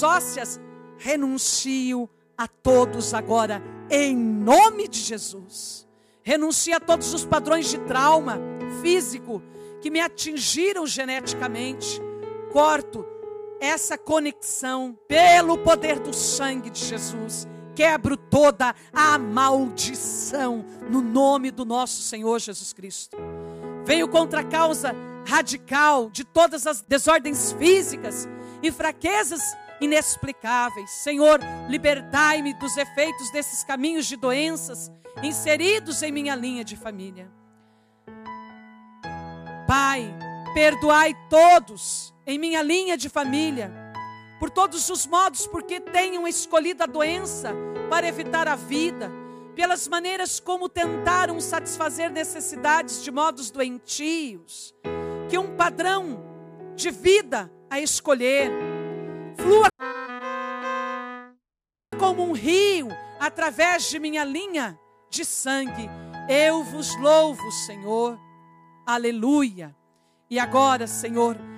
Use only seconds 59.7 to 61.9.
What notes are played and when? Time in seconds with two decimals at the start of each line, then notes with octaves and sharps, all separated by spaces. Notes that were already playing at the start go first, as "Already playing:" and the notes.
59.80 C4 B4
59.94 C4
60.08 B3
60.21 B3 C5
60.62 C5